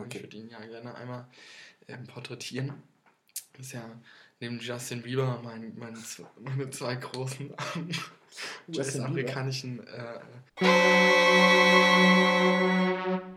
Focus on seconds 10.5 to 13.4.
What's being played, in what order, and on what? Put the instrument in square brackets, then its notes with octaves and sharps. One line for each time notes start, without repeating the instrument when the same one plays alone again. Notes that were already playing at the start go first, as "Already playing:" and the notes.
[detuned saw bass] F#3 [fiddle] D4 C5 [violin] C#6 B6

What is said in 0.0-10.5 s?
Okay. Ich würde ihn ja gerne einmal ähm, porträtieren. Das ist ja neben Justin Bieber mein, mein, meine zwei großen US-amerikanischen äh,